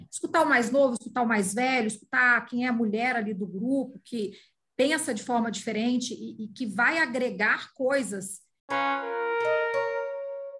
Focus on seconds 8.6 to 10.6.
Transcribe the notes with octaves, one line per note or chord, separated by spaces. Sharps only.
C#4 F4 B4 A#5
A#4
A4 D#5
C#5